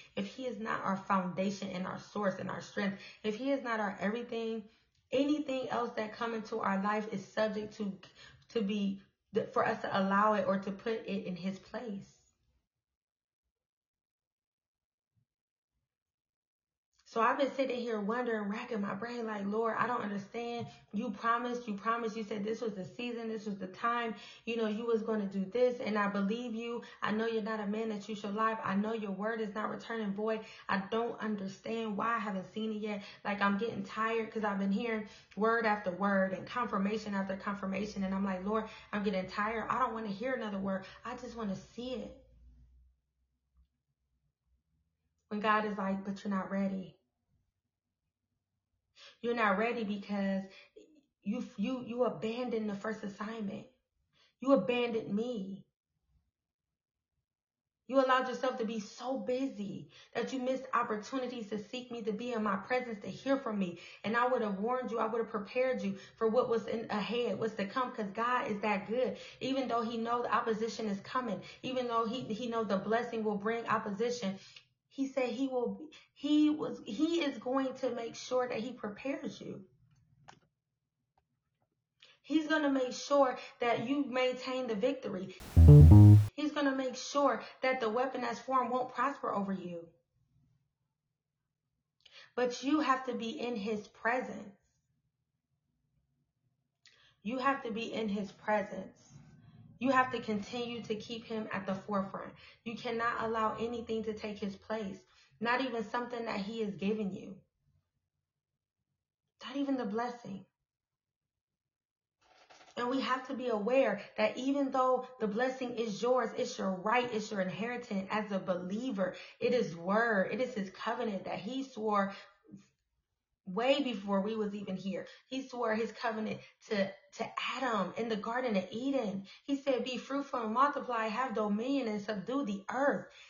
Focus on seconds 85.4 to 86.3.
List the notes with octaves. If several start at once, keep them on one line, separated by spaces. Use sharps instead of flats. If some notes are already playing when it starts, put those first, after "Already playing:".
E2
D3
E2
G#2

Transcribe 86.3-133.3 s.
He's going to make sure that the weapon that's formed won't prosper over you. But you have to be in his presence. You have to be in his presence. You have to continue to keep him at the forefront. You cannot allow anything to take his place. Not even something that he has given you. Not even the blessing. And we have to be aware that even though the blessing is yours, it's your right, it's your inheritance as a believer. It is word. It is his covenant that he swore way before we was even here. He swore his covenant to, to Adam in the Garden of Eden. He said, be fruitful and multiply, have dominion and subdue the earth.